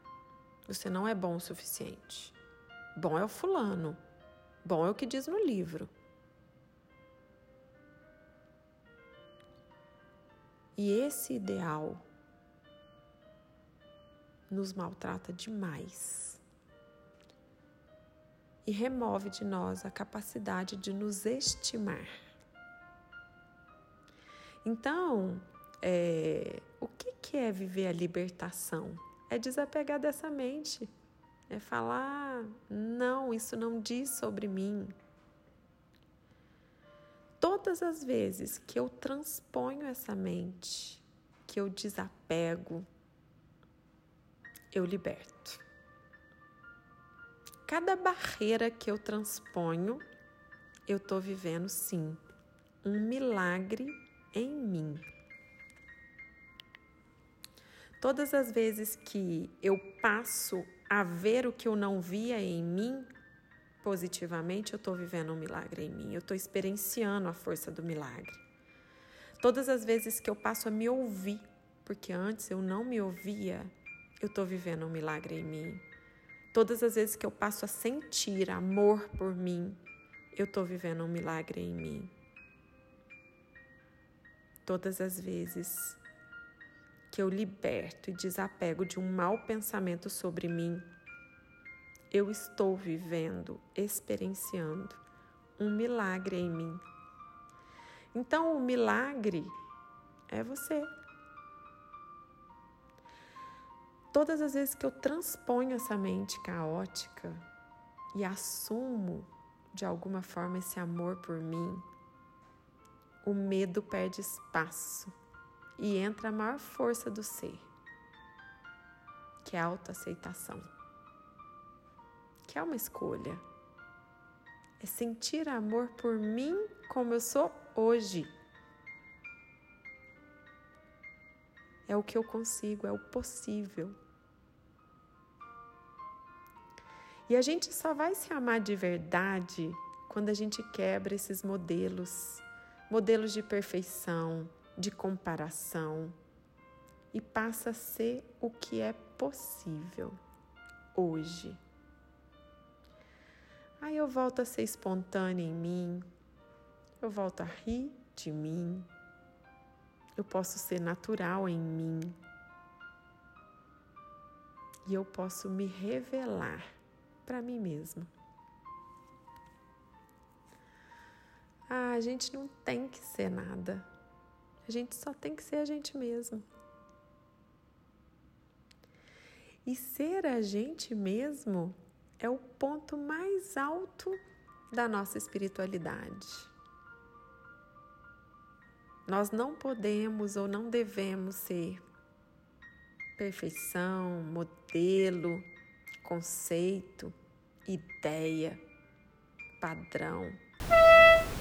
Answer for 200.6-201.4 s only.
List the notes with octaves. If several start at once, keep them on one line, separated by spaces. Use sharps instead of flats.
E5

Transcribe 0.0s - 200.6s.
Você não é bom o suficiente. Bom é o fulano. Bom é o que diz no livro. E esse ideal nos maltrata demais e remove de nós a capacidade de nos estimar. Então, é, o que, que é viver a libertação? É desapegar dessa mente, é falar: não, isso não diz sobre mim. Todas as vezes que eu transponho essa mente, que eu desapego, eu liberto. Cada barreira que eu transponho, eu estou vivendo sim um milagre em mim. Todas as vezes que eu passo a ver o que eu não via em mim, positivamente, eu estou vivendo um milagre em mim, eu estou experienciando a força do milagre. Todas as vezes que eu passo a me ouvir, porque antes eu não me ouvia, eu estou vivendo um milagre em mim. Todas as vezes que eu passo a sentir amor por mim, eu estou vivendo um milagre em mim. Todas as vezes que eu liberto e desapego de um mau pensamento sobre mim, eu estou vivendo, experienciando um milagre em mim. Então, o milagre é você. Todas as vezes que eu transponho essa mente caótica e assumo de alguma forma esse amor por mim, o medo perde espaço e entra a maior força do ser, que é a autoaceitação, que é uma escolha. É sentir amor por mim como eu sou hoje. É o que eu consigo, é o possível. E a gente só vai se amar de verdade quando a gente quebra esses modelos, modelos de perfeição, de comparação e passa a ser o que é possível hoje. Aí eu volto a ser espontânea em mim, eu volto a rir de mim, eu posso ser natural em mim e eu posso me revelar para mim mesma. Ah, a gente não tem que ser nada. A gente só tem que ser a gente mesmo. E ser a gente mesmo é o ponto mais alto da nossa espiritualidade. Nós não podemos ou não devemos ser perfeição, modelo, conceito, ideia, padrão.